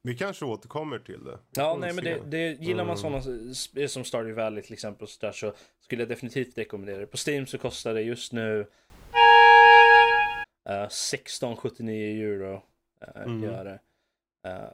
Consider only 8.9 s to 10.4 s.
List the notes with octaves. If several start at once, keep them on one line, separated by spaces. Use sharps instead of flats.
A#4 G#5